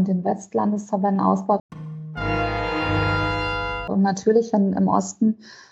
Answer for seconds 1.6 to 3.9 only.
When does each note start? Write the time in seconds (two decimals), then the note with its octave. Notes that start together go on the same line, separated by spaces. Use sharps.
1.72 D#3
2.17 G#1 D#3 F3 G#4 B4 F5
2.82 D1 G1